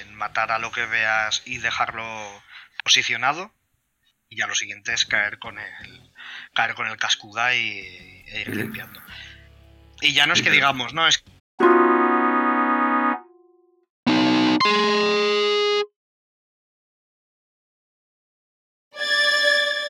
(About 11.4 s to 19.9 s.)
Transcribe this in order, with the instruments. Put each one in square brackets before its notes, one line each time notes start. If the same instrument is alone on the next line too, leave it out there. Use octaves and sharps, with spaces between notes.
[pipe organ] B3 C#4 D#4 [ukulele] F4 F#4
[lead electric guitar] B3 D#4
G#4 C6
[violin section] D5 G#6 A6